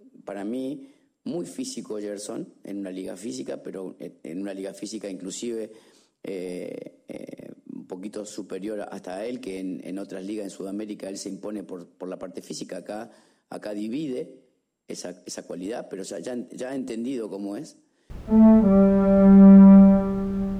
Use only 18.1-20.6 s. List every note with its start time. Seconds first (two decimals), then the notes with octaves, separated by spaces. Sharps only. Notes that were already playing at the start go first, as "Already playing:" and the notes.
18.30 A3
18.66 G3